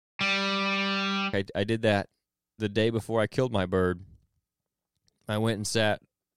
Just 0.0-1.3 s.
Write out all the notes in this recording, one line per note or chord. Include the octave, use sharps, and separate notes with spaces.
G3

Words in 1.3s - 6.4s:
I, I did that the day before I killed my bird. I went and sat.